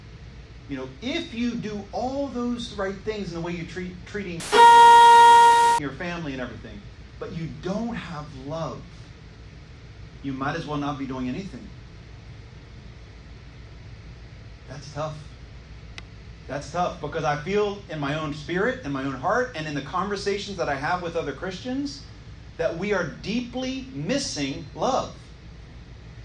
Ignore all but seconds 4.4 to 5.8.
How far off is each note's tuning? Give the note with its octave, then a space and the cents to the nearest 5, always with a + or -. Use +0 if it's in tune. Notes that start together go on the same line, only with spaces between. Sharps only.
A#4 +10